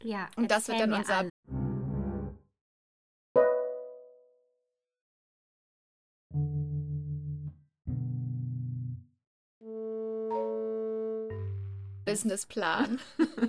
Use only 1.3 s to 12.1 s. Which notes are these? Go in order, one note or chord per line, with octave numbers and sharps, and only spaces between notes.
C#2 G2 C3
F#1 C#2 G2
B4 C#5 D#5 E5
E2 D3
F#2 B2 D3
A3
C#5 A#5
G2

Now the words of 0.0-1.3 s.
Ja, Und das wird dann unser alles.